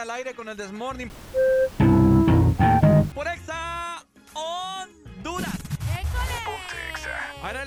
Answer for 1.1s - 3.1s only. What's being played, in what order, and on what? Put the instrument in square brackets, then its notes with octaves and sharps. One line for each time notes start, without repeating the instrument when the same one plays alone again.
[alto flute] C5
[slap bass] C2 G2 B2 [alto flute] E4
[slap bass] A#1 F2 D#3
[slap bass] D#2 A2 [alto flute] G5
[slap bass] G1 D#3 G#3 [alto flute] D#5